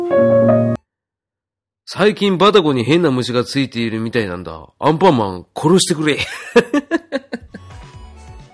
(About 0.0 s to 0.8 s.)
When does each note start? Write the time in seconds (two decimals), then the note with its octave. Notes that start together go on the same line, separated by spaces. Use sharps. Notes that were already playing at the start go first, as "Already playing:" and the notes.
Already playing: F4
0.11 C#5
0.18 A#2
0.30 C#5
0.42 A#2
0.48 D#5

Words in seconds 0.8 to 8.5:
最近バタコに変な虫がついているみたいなんだ。アンパンマン殺してくれ。